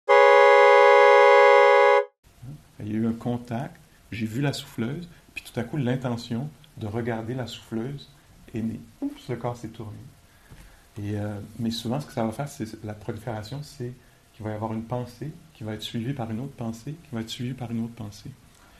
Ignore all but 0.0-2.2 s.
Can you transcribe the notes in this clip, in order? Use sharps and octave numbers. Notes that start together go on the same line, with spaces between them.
G#4 B4 C#5 C6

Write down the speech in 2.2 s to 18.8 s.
Hein? Il y a eu un contact, j'ai vu la souffleuse, puis tout à coup, l'intention de regarder la souffleuse née. Oups, le corps s'est tourné. Euh, mais souvent, ce que ça va faire, c'est la prolifération, c'est qu'il va y avoir une pensée qui va être suivie par une autre pensée, qui va être suivie par une autre pensée.